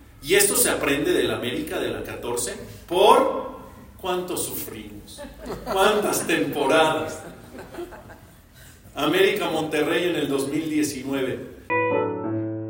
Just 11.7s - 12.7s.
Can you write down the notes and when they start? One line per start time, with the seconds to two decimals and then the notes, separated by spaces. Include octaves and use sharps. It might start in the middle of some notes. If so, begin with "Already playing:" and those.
Already playing: A2 F#3 B4
11.90 F#3 D4 A4
12.24 A2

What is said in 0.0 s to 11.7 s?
Y esto se aprende de la América de la 14 por cuánto sufrimos, cuántas temporadas. América Monterrey en el 2019.